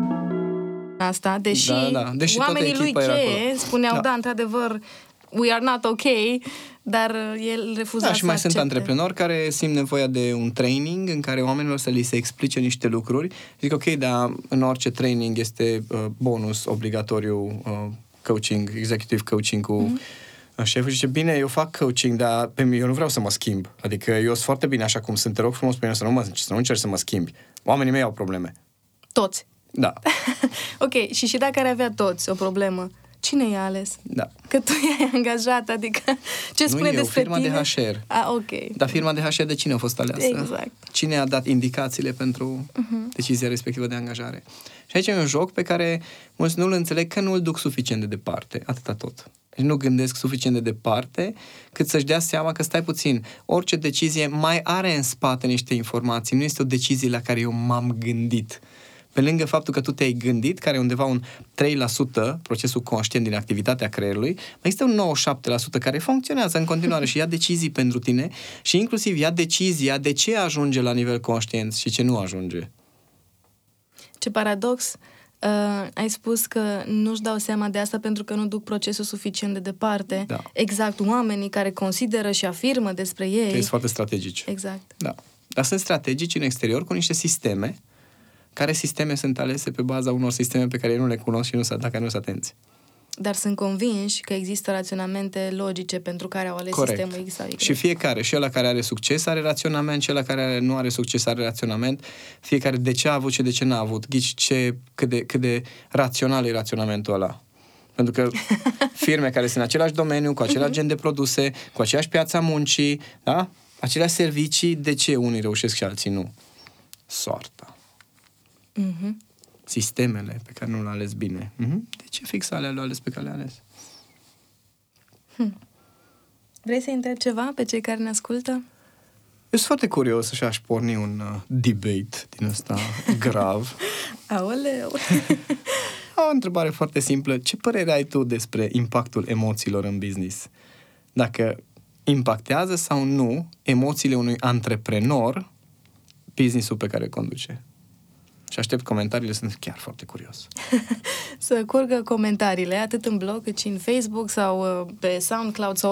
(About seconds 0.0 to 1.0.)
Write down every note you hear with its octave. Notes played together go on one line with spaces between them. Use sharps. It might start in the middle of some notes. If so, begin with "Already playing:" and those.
Already playing: F3 B3 D#4
D#4
F#4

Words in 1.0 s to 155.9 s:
asta, deși, da, da. deși oamenii lui cheie spuneau, da. da, într-adevăr, we are not ok, dar uh, el refuza da, și mai accepte. sunt antreprenori care simt nevoia de un training în care oamenilor să li se explice niște lucruri. Zic, ok, dar în orice training este uh, bonus obligatoriu uh, coaching, executive coaching cu mm-hmm Șeful zice, bine, eu fac coaching, dar pe mine, eu nu vreau să mă schimb. Adică eu sunt foarte bine așa cum sunt. Te rog frumos pe mine să nu, mă, să nu încerci să mă schimbi. Oamenii mei au probleme. Toți. Da. ok, și și dacă ar avea toți o problemă, cine i-a ales? Da. Că tu i-ai angajat, adică ce spune nu despre firma tine? de HR. Ah, ok. Dar firma de HR de cine a fost aleasă? Exact. Cine a dat indicațiile pentru uh-huh. decizia respectivă de angajare? Și aici e un joc pe care mulți nu-l înțeleg că nu îl duc suficient de departe. Atâta tot. Deci nu gândesc suficient de departe cât să-și dea seama că stai puțin, orice decizie mai are în spate niște informații, nu este o decizie la care eu m-am gândit. Pe lângă faptul că tu te-ai gândit, care e undeva un 3% procesul conștient din activitatea creierului, mai este un 97% care funcționează în continuare și ia decizii pentru tine și inclusiv ia decizia de ce ajunge la nivel conștient și ce nu ajunge. Ce paradox! Uh, ai spus că nu-și dau seama de asta pentru că nu duc procesul suficient de departe. Da. Exact, oamenii care consideră și afirmă despre ei. Că sunt foarte strategici. Exact. Da. Dar sunt strategici în exterior cu niște sisteme care sisteme sunt alese pe baza unor sisteme pe care ei nu le cunosc și nu sunt, dacă nu sunt atenți. Dar sunt convinși că există raționamente logice pentru care au ales Corect. sistemul X sau Y. Și fiecare, și ăla care are succes are raționament, și ăla care nu are succes are raționament, fiecare de ce a avut și de ce n-a avut, ghici ce, cât de, cât de rațional e raționamentul ăla. Pentru că firme care sunt în același domeniu, cu același gen de produse, cu aceeași piața muncii, da? aceleași servicii, de ce unii reușesc și alții nu? Soarta. Mhm. Sistemele pe care nu le-a ales bine. Mhm. De ce fix alea le-a ales pe care le-a ales? Vrei să întreb ceva pe cei care ne ascultă? Eu sunt foarte curios și aș porni un uh, debate din ăsta grav. Aoleu! O întrebare foarte simplă. Ce părere ai tu despre impactul emoțiilor în business? Dacă impactează sau nu emoțiile unui antreprenor businessul pe care îl conduce? Și aștept comentariile, sunt chiar foarte curios. să curgă comentariile, atât în blog, cât și în Facebook sau uh, pe SoundCloud sau